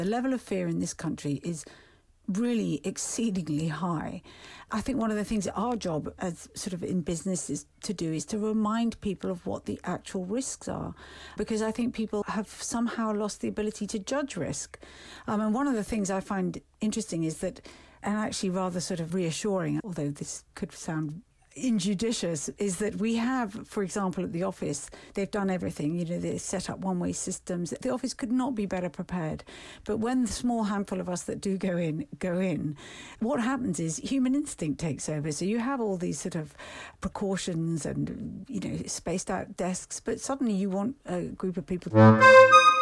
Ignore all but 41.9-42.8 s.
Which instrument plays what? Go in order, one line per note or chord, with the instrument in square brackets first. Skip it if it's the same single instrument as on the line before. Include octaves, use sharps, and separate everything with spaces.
[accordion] A2
C5
D#6